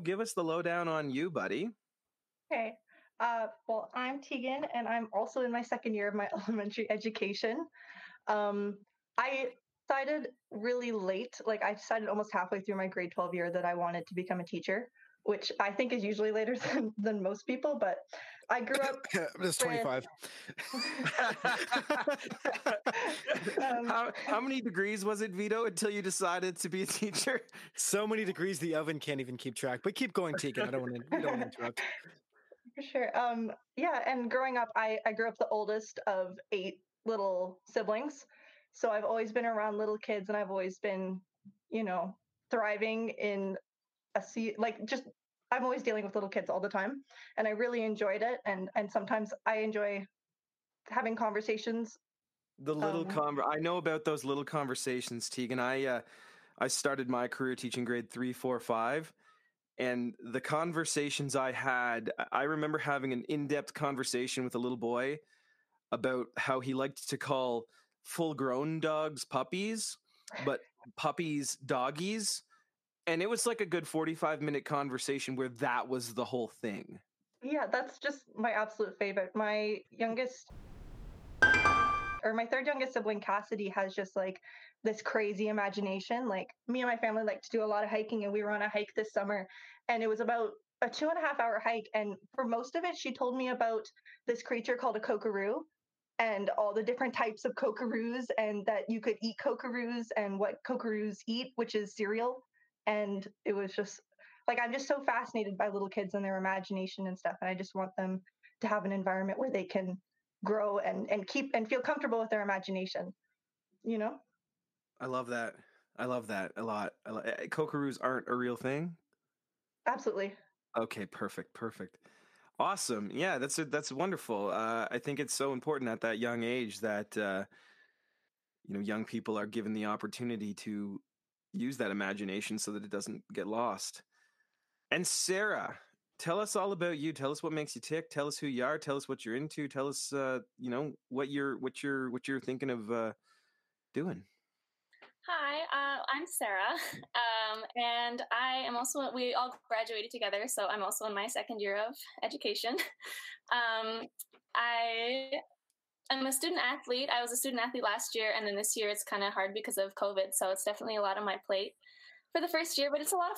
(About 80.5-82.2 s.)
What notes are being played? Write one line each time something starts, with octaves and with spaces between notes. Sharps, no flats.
G6
D7
D6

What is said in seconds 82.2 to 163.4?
or my third youngest sibling, Cassidy, has just like this crazy imagination. Like me and my family like to do a lot of hiking, and we were on a hike this summer, and it was about a two and a half hour hike. And for most of it, she told me about this creature called a kokaroo and all the different types of kokaroos, and that you could eat kokaroos and what kokaroos eat, which is cereal. And it was just like I'm just so fascinated by little kids and their imagination and stuff, and I just want them to have an environment where they can grow and and keep and feel comfortable with their imagination you know i love that i love that a lot lo- eh, kokaroos aren't a real thing absolutely okay perfect perfect awesome yeah that's a, that's wonderful uh, i think it's so important at that young age that uh, you know young people are given the opportunity to use that imagination so that it doesn't get lost and sarah tell us all about you. Tell us what makes you tick. Tell us who you are. Tell us what you're into. Tell us, uh, you know, what you're what you're what you're thinking of uh, doing. Hi, uh, I'm Sarah, um, and I am also. We all graduated together, so I'm also in my second year of education. Um, I am a student athlete. I was a student athlete last year, and then this year it's kind of hard because of COVID. So it's definitely a lot on my plate for the first year, but it's a lot of